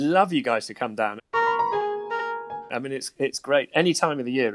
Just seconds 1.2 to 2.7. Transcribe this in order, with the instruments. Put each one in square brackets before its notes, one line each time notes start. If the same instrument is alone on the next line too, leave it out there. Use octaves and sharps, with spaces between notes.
[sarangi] A#4 [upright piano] C#6
[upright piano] B5
A#5
[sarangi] G#4 [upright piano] G#5
[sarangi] A#4
[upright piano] G#5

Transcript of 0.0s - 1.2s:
love you guys to come down.